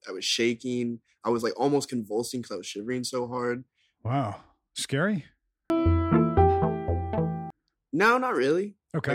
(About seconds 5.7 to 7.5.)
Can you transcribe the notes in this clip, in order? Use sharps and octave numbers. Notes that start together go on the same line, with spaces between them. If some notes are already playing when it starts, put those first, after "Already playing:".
Already playing: E4
F2
E3 A#3 F4 A4
F2 G4
E3 A3
F2
E3 A3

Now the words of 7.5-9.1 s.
No, not really. Okay.